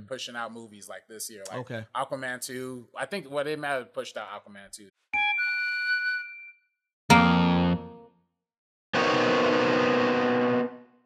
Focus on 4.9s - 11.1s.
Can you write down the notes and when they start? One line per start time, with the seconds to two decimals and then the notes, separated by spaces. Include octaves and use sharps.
5.14 G#5 D7
5.38 F#6
7.10 F2 A#3
8.94 B3 C4 D#4 F#4 A#4 C#5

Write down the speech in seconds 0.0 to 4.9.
pushing out movies like this year. Like. Okay. Aquaman 2. I think what it might have pushed out Aquaman 2.